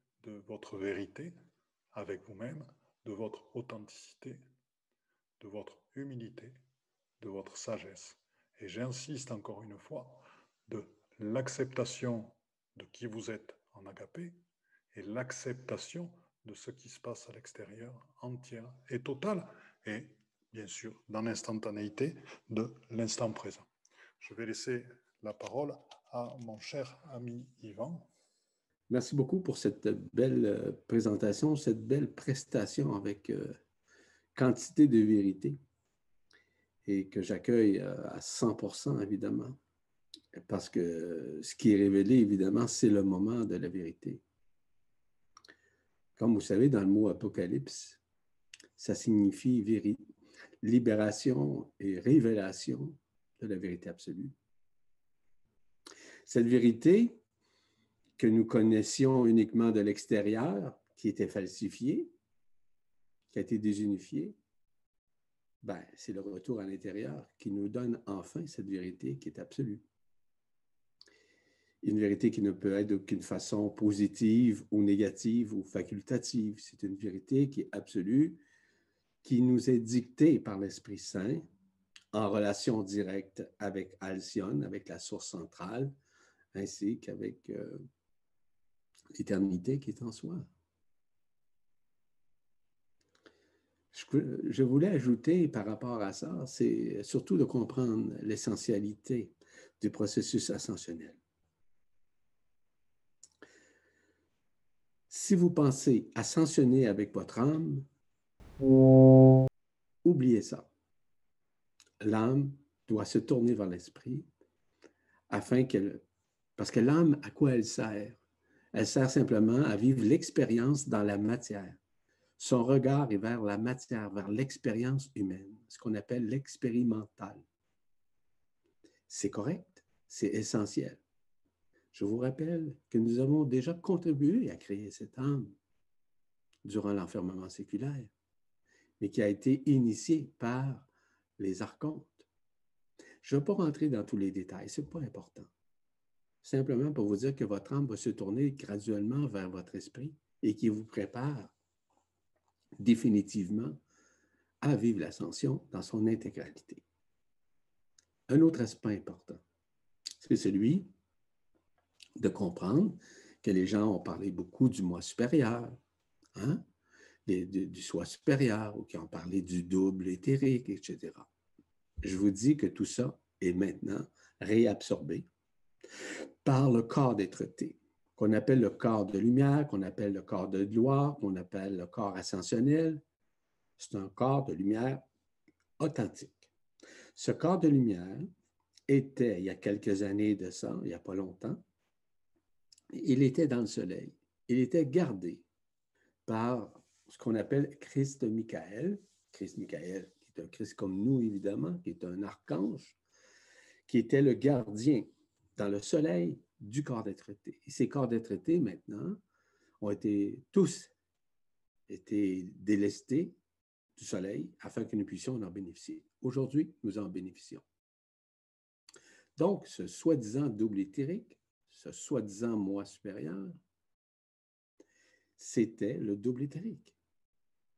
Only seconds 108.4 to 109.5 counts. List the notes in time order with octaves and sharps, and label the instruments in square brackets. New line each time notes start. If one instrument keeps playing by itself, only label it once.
[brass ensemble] C3